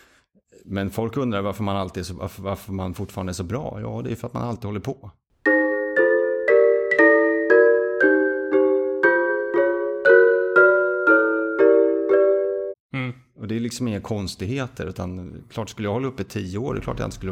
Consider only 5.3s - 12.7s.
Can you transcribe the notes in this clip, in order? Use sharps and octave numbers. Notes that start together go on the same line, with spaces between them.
D#4 G#4 C5 A#6
F4 A4 C5 A6
G4 A#4 D5 B6
B6
E4 A4 D5 A#6
F#4 A#4 D5 G#6
D#4 G4 C5 G6
D#4 G4 C5
F4 G#4 C5 G6
F4 G#4 C#5
F#4 A#4 C#5 F#6
F#4 B4 D5 F6
E4 A4 C#5 F6
E4 G4 A#4 D5
G4 B4 D5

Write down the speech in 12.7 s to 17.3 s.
Mm. Och det är liksom inga konstigheter. Utan klart skulle jag hålla uppe i tio år, det är klart jag inte skulle